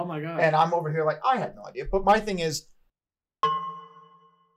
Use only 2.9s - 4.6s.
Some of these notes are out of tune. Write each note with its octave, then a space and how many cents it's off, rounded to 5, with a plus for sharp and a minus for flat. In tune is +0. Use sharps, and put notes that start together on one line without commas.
C6 +35